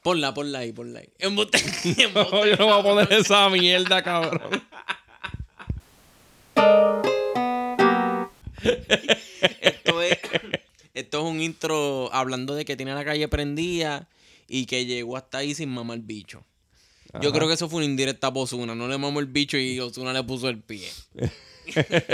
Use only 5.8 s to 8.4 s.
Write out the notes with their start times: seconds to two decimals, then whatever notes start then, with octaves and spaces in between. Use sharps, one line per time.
6.56 G#3 A4 A#4 D5 D#5
7.04 G#4 C5
7.35 B3
7.79 F#3 A#3 B3 G4